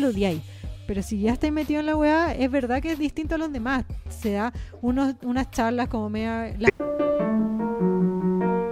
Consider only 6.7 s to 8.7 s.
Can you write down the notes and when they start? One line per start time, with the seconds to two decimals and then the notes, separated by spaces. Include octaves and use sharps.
6.80 D4
6.99 D4
7.19 A3
7.39 A3
7.59 A#3
7.79 F#3
8.00 F#3
8.20 F#3
8.41 A#3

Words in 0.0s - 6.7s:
lo odiáis. Pero si ya estáis metido en la weá, es verdad que es distinto a los demás. Se da unos, unas charlas como media... Las